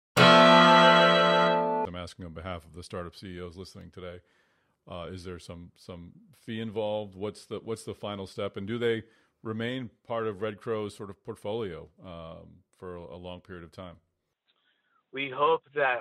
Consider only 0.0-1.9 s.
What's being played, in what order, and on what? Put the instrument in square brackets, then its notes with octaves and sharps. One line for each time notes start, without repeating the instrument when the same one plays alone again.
[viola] F3 E5 [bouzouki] A3 B3 D4